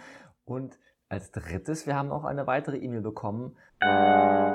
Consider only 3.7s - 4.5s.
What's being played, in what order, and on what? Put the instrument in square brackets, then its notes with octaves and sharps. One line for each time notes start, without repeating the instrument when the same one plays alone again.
[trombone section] G2 G#3 [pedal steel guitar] F#5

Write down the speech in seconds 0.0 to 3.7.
und als drittes, wir haben auch eine weitere E-Mail bekommen.